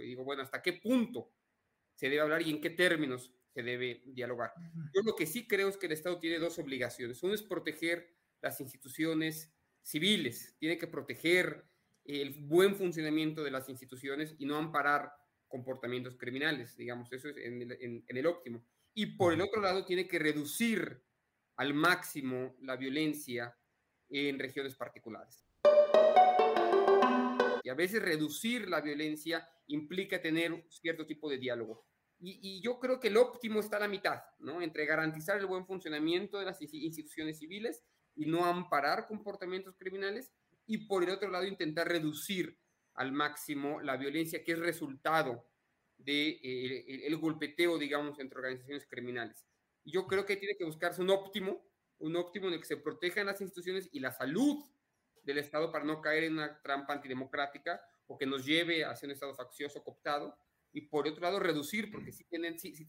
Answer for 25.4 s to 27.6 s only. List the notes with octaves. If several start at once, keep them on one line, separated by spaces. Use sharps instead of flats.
D5
D#5
F#5
A4
F4
G4
G4
B3
B4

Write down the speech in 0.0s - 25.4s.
y digo, bueno, ¿hasta qué punto se debe hablar y en qué términos se debe dialogar. Yo lo que sí creo es que el Estado tiene dos obligaciones. Uno es proteger las instituciones civiles, tiene que proteger el buen funcionamiento de las instituciones y no amparar comportamientos criminales, digamos, eso es en el, óptimo. Y por el otro lado, tiene que reducir al máximo la violencia en regiones particulares.